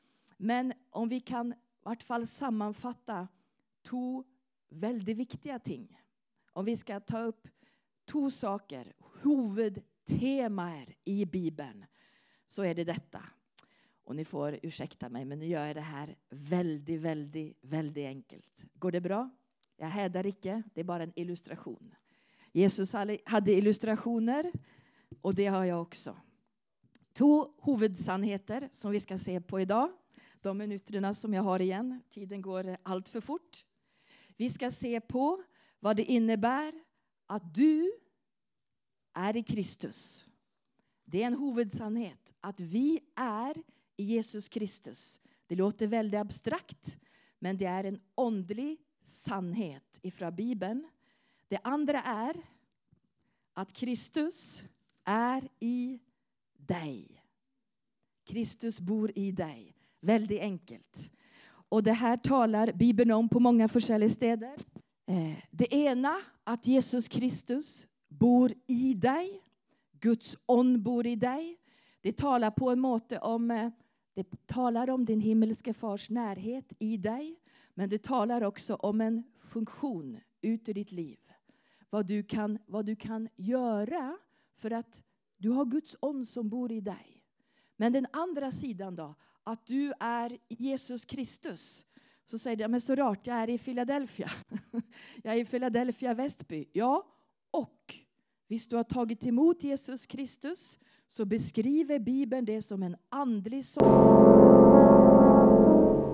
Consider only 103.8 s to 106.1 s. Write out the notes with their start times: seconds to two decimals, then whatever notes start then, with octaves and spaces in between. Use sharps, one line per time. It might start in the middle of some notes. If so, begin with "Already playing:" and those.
Already playing: C#2 C3 F#3 A3
104.70 C#4
105.17 C#4
105.63 D#4